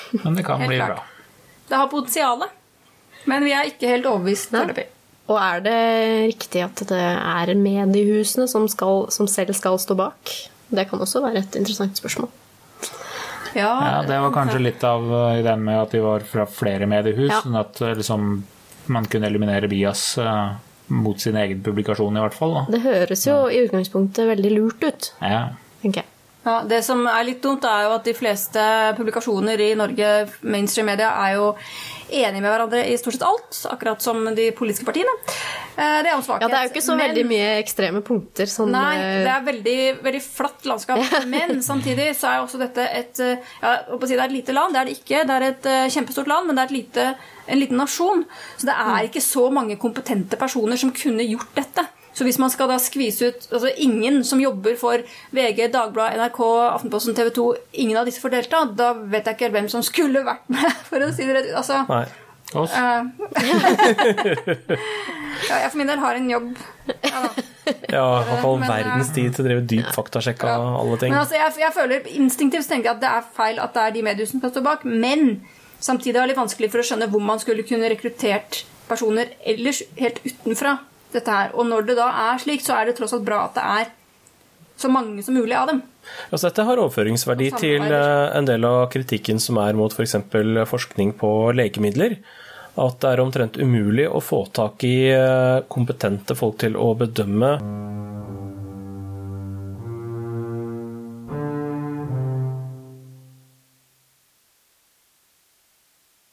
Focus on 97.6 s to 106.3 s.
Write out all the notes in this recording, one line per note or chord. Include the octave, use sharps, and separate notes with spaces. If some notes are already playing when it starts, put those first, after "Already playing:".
Already playing: G#2
G2
G2
A#2
D3
C3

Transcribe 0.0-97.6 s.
Men det kan Helt bli klart. bra. Det har potensial, men vi er ikke helt overbevist foreløpig. Og er det riktig at det er mediehusene som, skal, som selv skal stå bak? Det kan også være et interessant spørsmål. Ja, det var kanskje litt av uh, ideen med at de var fra flere mediehus, Ja. sånn at uh, liksom, man kunne eliminere bias uh, mot sin egen publikasjon, i hvert fall. Da. Det høres jo i utgangspunktet veldig lurt ut, Ja. tenker jeg. Ja, det som er litt dumt, er jo at de fleste publikasjoner i Norge, mainstream media, er jo enige med hverandre i stort sett alt, akkurat som de politiske partiene. Eh, Det er jo en svakhet. Ja, det er jo ikke så men- veldig mye ekstreme punkter. Sånn, Nei, eh, det er veldig, veldig flatt landskap. Men samtidig så er også dette et eh, ja, si Det er et lite land, det er det ikke. Det er et kjempestort land, men det er et lite, en liten nasjon. Så det er ikke så mange kompetente personer som kunne gjort dette. Så hvis man skal da skvise ut altså Ingen som jobber for VG, Dagbladet, NRK, Aftenposten, TV 2, ingen av disse får delta, da vet jeg ikke helt hvem som skulle vært med, for å si det rett. Altså, Nei. Oss. eh, ja, jeg for min del har en jobb. Ja, da. Ja, i hvert fall eh, verdens tid til å drive dyp faktasjekk av alle ting. Men altså, jeg, jeg føler instinktivt tenker jeg at det er feil at det er de mediehusene som står stå bak, men samtidig er det litt vanskelig for å skjønne hvor man skulle kunne rekruttert personer ellers helt utenfra dette her. Og når det da er slik, så er det tross alt bra at det er så mange som mulig av dem. Altså, dette har overføringsverdi til eh, en del av kritikken som er mot f.eks. forskning på legemidler. At det er omtrent umulig å få tak i eh, kompetente folk til å bedømme